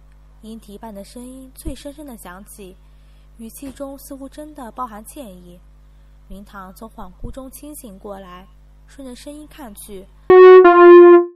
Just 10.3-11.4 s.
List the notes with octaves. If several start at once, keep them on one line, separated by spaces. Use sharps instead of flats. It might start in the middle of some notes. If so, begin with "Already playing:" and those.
Already playing: F#4
F4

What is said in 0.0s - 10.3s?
莺啼般的声音脆生生的响起，语气中似乎真的包含歉意。云堂从恍惚中清醒过来，顺着声音看去，